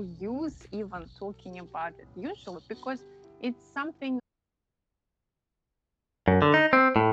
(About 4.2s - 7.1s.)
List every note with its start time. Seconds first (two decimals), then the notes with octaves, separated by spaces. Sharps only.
6.28 F#2
6.42 D3
6.54 D#4
6.73 C4
6.96 A2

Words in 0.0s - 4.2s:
use even talking about it usually? Because it's something